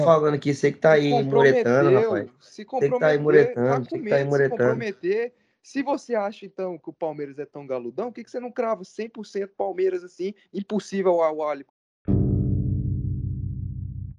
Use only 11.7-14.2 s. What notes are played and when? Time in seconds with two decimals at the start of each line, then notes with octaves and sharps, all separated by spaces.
12.08 F#1 B1 G2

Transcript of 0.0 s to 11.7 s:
falando aqui, você que tá aí muretando, rapaz. se Você que tá aí comprometer, muretando, tá você que tá aí muretando. Se você acha, então, que o Palmeiras é tão galudão, por que, que você não crava 100% Palmeiras, assim, impossível a Wally?